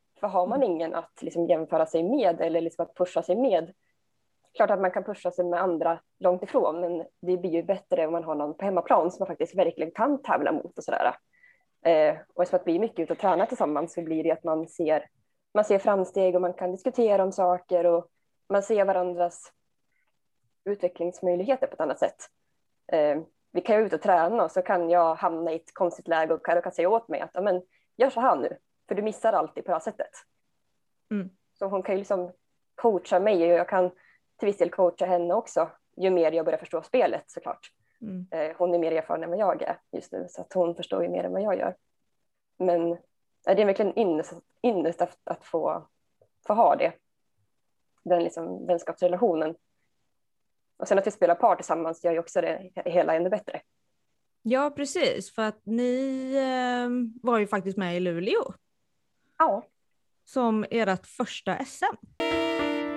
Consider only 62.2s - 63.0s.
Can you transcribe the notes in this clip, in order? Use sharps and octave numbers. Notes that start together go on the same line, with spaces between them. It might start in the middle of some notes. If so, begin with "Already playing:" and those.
Already playing: D4 E4 A#4
E4
D4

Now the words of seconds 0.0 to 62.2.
För har man ingen att liksom jämföra sig med eller liksom att pusha sig med, klart att man kan pusha sig med andra långt ifrån, men det blir ju bättre om man har någon på hemmaplan som man faktiskt verkligen kan tävla mot och sådär. Eh, och eftersom att vi är mycket ute och tränar tillsammans så blir det att man ser, man ser framsteg och man kan diskutera om saker och man ser varandras utvecklingsmöjligheter på ett annat sätt. Eh, vi kan ju ut och träna och så kan jag hamna i ett konstigt läge och Karo kan säga åt mig att "Ja, men, gör så här nu, för du missar alltid på det här sättet. Mm. Så hon kan ju liksom coacha mig och jag kan till viss del coacha henne också, ju mer jag börjar förstå spelet såklart. Mm. Eh, hon är mer erfaren än vad jag är just nu, så att hon förstår ju mer än vad jag gör. Men det är verkligen ynnest, ynnest att, att få, få ha det. Den liksom, vänskapsrelationen. Och sen att vi spelar par tillsammans gör ju också det hela ännu bättre. Ja, precis. För att ni eh, var ju faktiskt med i Luleå Ja, som ert första SM.